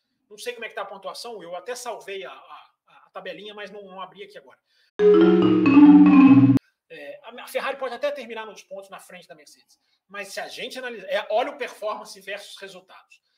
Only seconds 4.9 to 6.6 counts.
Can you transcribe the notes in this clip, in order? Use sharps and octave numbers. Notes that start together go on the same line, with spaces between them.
F#3 G#4
E4
F#3 F4
A#2 D#4
A#2 C#4
D4
F#3
G3 C#4
C4
C#4
B2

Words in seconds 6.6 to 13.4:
É, a Ferrari pode até terminar nos pontos na frente da Mercedes, mas se a gente analisar, é, olha o performance versus resultados.